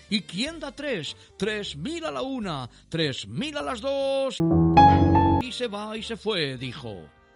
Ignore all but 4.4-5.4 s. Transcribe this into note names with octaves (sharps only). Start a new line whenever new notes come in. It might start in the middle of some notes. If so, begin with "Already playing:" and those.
Already playing: E3
E2
F#1 G#5
E3
A5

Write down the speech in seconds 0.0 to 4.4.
¿Y quién da tres? Tres mil a la una. Tres mil a las dos.